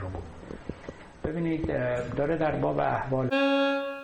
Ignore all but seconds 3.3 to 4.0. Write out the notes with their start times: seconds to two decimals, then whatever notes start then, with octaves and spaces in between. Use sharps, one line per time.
3.31 C#4